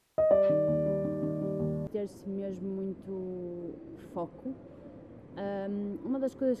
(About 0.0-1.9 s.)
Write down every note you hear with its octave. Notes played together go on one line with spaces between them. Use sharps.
D#5
G3 D5
D#3
D#2
G3
D#3
D#3
G3
D#2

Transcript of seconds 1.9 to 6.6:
ter-se mesmo muito foco. Um, uma das coisas